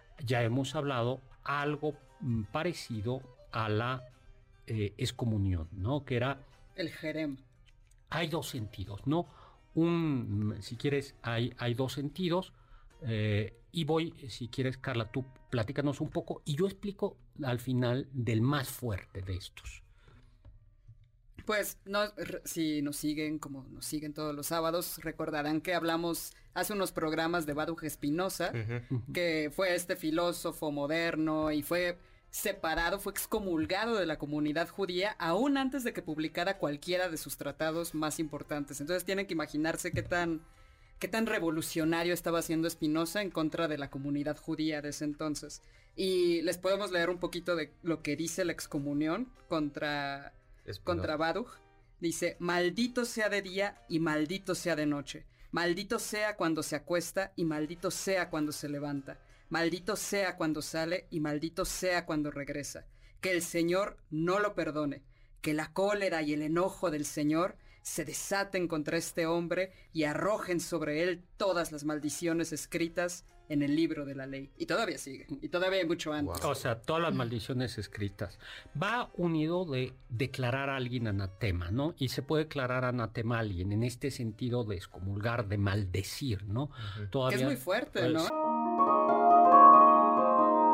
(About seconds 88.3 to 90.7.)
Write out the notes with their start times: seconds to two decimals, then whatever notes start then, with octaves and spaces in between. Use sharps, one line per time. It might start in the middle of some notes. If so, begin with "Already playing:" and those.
Already playing: D#4 D#5
88.44 A#3
88.65 F4
88.78 C#5
88.87 G#3 D#5
89.08 G#3 F5
89.30 D#4 D#5
89.45 C5
89.51 D#4 C#5
89.73 G#3 D#5
89.95 G#3
90.17 D#4 C5
90.38 D#4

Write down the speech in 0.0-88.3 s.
ya hemos hablado, algo mm, parecido a la excomunión, ¿no? Que era... El jerem. Hay dos sentidos, ¿no? Un, mm, si quieres, hay, hay dos sentidos. y voy, si quieres, Carla, tú platícanos un poco y yo explico al final del más fuerte de estos. Pues no, si nos siguen como nos siguen todos los sábados, recordarán que hablamos hace unos programas de Baruch Espinosa, que fue este filósofo moderno y fue separado, fue excomulgado de la comunidad judía aún antes de que publicara cualquiera de sus tratados más importantes. Entonces tienen que imaginarse qué tan qué tan revolucionario estaba haciendo Espinosa en contra de la comunidad judía de ese entonces. Y les podemos leer un poquito de lo que dice la excomunión contra contra Baruch, dice, maldito sea de día y maldito sea de noche. Maldito sea cuando se acuesta y maldito sea cuando se levanta. Maldito sea cuando sale y maldito sea cuando regresa. Que el Señor no lo perdone. Que la cólera y el enojo del Señor se desaten contra este hombre y arrojen sobre él todas las maldiciones escritas en el libro de la ley. Y todavía sigue. Y todavía hay mucho antes. O sea, todas las maldiciones escritas. Va unido de declarar a alguien anatema, ¿no? Y se puede declarar anatema a alguien en este sentido de excomulgar, de maldecir, ¿no? todavía, es muy fuerte, ¿no?